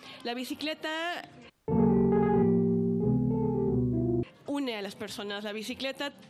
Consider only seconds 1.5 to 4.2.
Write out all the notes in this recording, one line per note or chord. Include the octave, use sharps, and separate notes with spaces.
D#2 C#3 F#3 A#3 A4
G#4
G4
G#4
G#4
A2 F3 A#3 G4
C#2 C3 E3 G#3 B3 G#4
A4
G#4
G4
C#2 B2 G3 B3 F#4
E4
F4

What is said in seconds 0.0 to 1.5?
La bicicleta